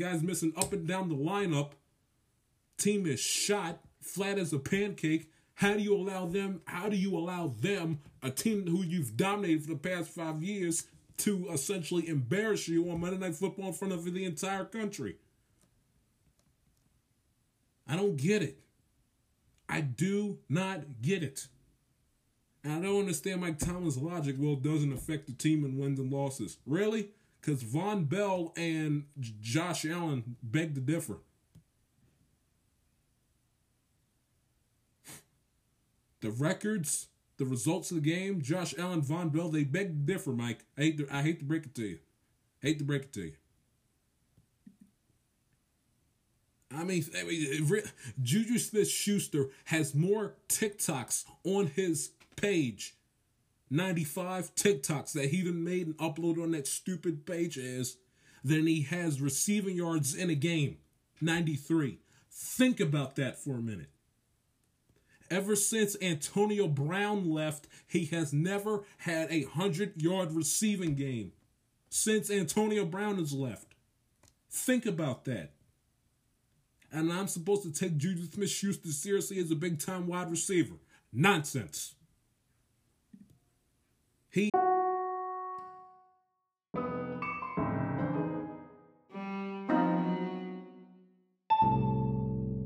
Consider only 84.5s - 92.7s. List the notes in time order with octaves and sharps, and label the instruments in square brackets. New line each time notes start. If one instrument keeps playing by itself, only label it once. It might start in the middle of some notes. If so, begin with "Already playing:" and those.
[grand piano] F#4
F1 B3 D#6
D6 C#7 E7
C6
F1 A2 C#3
E2 D3 C5
B3 D#4 G#4
[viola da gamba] G3
[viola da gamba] F3 B3 [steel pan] C4 D#4 F4
[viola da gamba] F#3
[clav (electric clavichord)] A5
[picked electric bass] C2 A2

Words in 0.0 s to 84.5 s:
guys missing up and down the lineup. Team is shot flat as a pancake. How do you allow them? How do you allow them, a team who you've dominated for the past five years, to essentially embarrass you on Monday Night Football in front of the entire country? I don't get it. I do not get it. And I don't understand Mike Tomlin's logic. Well, it doesn't affect the team in wins and losses. Really? Because Vonn Bell and Josh Allen beg to differ. The records, the results of the game, Josh Allen, Vonn Bell, they beg to differ, Mike. I hate to, I hate to break it to you. I hate to break it to you. I mean, I mean Juju Smith Schuster has more TikToks on his page. 95 TikToks that he done made and uploaded on that stupid page is than he has receiving yards in a game. 93. Think about that for a minute. Ever since Antonio Brown left, he has never had a 100 yard receiving game. Since Antonio Brown has left. Think about that. And I'm supposed to take Juju Smith Schuster seriously as a big time wide receiver. Nonsense. He